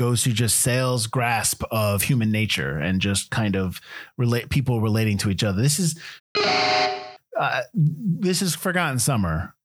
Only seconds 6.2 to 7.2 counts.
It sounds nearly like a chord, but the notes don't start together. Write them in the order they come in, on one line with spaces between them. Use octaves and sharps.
G#4 G4 D#5 F#5